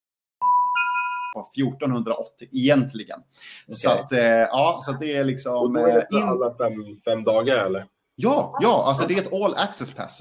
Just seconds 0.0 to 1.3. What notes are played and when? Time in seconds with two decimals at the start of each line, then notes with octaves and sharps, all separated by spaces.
0.42 B5
0.75 F6 D#7